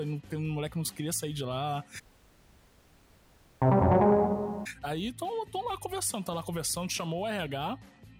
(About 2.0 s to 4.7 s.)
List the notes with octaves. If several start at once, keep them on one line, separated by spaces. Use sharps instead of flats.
C3
G3
F#2
F#3
G#3